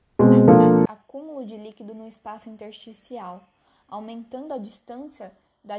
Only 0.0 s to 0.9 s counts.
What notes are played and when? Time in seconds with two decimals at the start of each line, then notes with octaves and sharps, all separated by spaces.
0.19 B2 G#3 C4
0.48 F3 A#3 D4 F4 A4